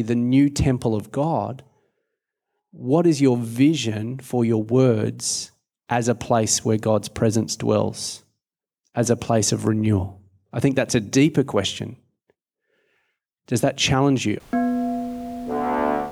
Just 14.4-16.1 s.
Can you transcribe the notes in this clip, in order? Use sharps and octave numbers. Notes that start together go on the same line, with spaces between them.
B3
D2 D3